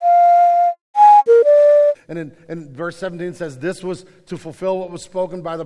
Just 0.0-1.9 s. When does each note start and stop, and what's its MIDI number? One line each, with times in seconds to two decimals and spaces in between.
0.02 0.69 77
0.96 1.20 80
1.27 1.42 70
1.44 1.90 74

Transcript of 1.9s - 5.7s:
And in, in verse 17 says, This was to fulfill what was spoken by the